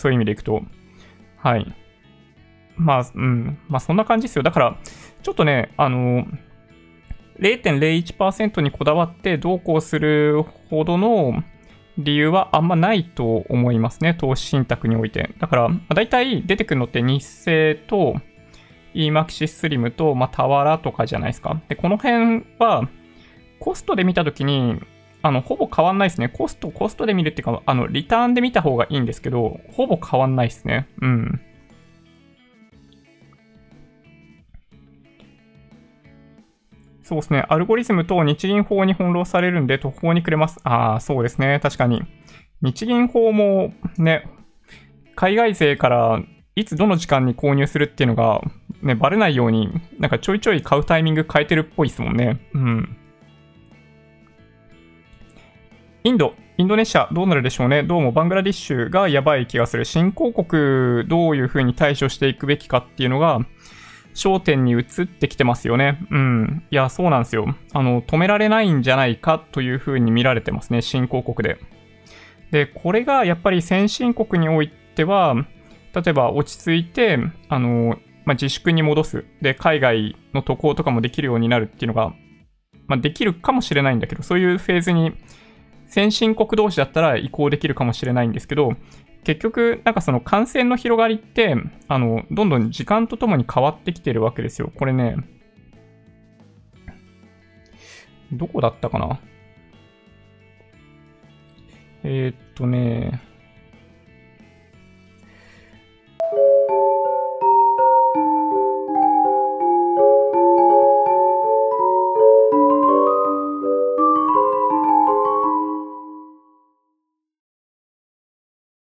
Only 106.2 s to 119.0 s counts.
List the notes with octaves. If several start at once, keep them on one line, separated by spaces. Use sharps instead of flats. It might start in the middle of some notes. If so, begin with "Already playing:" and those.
Already playing: E5
G#4 C#5
G4 A5
C5
G4 A#5
C5 A#5
D#4 A5
G4 C5
D#4 G#5
G5
G#5
G4 C5
F4 G#5
G#4 C#5
F4 A5
G#5
G#4 C#5
G#5
F#4 A5
A4 C#5
B5
F#4 A#5
A4 C#5
D4 B5
C6
C6
G4 B4 D5 C#6
D#6
D4 D#6
G4 B4 D5
D#4 D6
C#6
B5
G#4 C5 C6
B5
D#4 A5
A5
G#5
G#4 C5 C6
C#6
D#4 B5